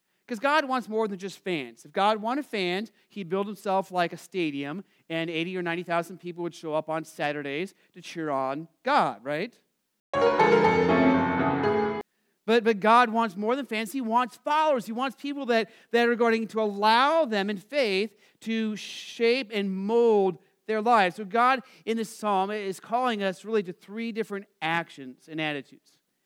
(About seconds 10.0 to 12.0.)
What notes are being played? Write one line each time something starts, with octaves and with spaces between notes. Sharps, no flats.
D2 C#5
A#4
B4
D3 F3 G#3 A4
A#4
F2 A4
C3 F3 A3 C#4
F#1
E2 C#3 E3
A2 G#4